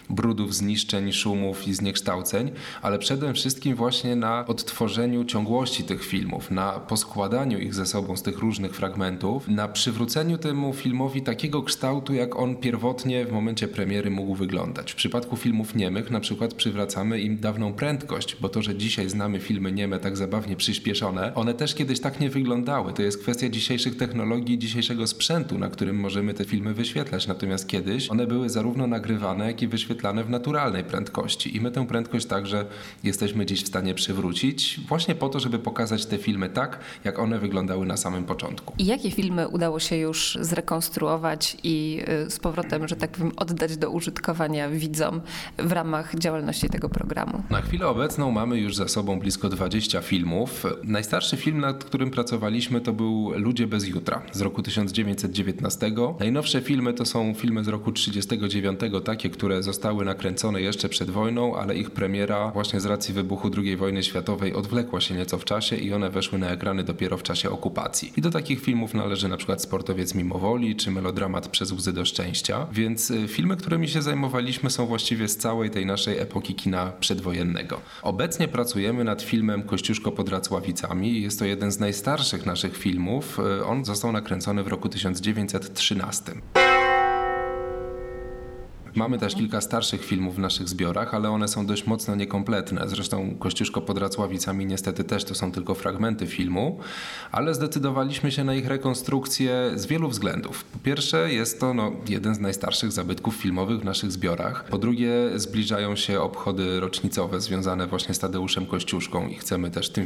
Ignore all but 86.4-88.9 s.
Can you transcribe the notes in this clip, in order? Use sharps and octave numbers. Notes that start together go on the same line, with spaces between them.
C4 F#4 B4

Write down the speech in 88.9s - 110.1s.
Mamy też kilka starszych filmów w naszych zbiorach, ale one są dość mocno Zresztą Kościuszko pod Racławicami niestety też to są tylko fragmenty filmu, ale zdecydowaliśmy się na ich rekonstrukcję z wielu względów. Po pierwsze jest to no, jeden z najstarszych zabytków filmowych w naszych zbiorach. Po drugie zbliżają się obchody rocznicowe związane właśnie z Tadeuszem Kościuszką i chcemy też tym